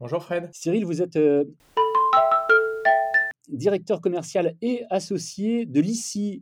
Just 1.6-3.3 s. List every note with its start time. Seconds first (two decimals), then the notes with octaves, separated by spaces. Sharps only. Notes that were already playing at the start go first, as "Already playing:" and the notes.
1.77 A4 B5
1.95 C6
2.13 G5 E6
2.17 E5
2.31 E6
2.49 A4 F6
2.85 E5 G5 A6
3.14 A6